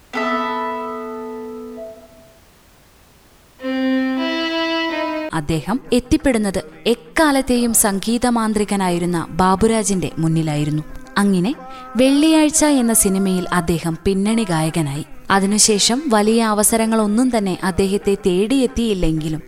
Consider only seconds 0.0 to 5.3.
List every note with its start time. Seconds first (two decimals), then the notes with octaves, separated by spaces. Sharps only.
0.13 B3 A4 E5
3.61 C4
4.18 E4
4.91 D#4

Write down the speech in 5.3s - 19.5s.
അദ്ദേഹം എത്തിപ്പെടുന്നത് എക്കാലത്തെയും സംഗീതമാന്ത്രികനായിരുന്ന ബാബുരാജിന്റെ മുന്നിലായിരുന്നു. അങ്ങനെ വെള്ളിയാഴ്ച എന്ന സിനിമയിൽ അദ്ദേഹം പിന്നണി ഗായകനായി. അതിനുശേഷം വലിയ അവസരങ്ങളൊന്നും തന്നെ അദ്ദേഹത്തെ തേടിയെത്തിയില്ലെങ്കിലും